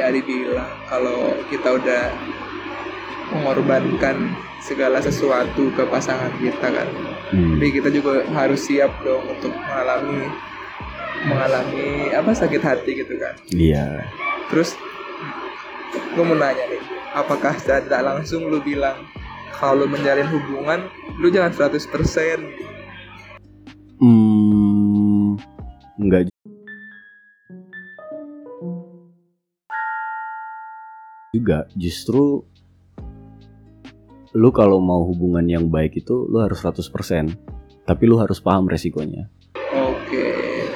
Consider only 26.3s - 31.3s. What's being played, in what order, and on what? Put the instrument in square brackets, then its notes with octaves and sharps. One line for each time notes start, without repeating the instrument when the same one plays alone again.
[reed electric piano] G#3
A6
G#6
F#3
A6
D#5
D4
B4
F3
[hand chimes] A5 F6 F#6 G#6 A#6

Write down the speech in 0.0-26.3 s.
Ari bilang kalau kita udah mengorbankan segala sesuatu ke pasangan kita kan Hmm, tapi kita juga harus siap dong untuk mengalami mengalami apa sakit hati gitu kan iya terus gue mau nanya nih apakah secara tidak langsung lu bilang kalau menjalin hubungan lu jangan 100% Hmm, enggak